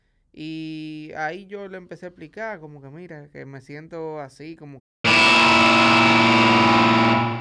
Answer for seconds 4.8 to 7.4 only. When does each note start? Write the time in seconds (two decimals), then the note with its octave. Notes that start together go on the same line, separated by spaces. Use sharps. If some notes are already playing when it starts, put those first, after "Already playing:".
5.05 A#2 E4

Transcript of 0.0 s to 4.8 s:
Y ahí yo le empecé a explicar, como que mira, que me siento así, como